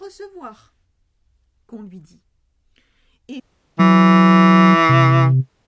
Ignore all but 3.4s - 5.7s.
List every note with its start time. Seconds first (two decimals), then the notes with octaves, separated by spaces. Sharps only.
3.79 E3 F#3
4.89 C3